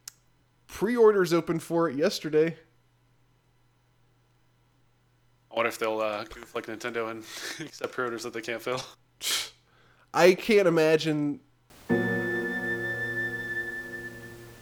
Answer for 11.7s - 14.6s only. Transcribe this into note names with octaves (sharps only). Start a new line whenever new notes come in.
A#2 F#3 B3 A6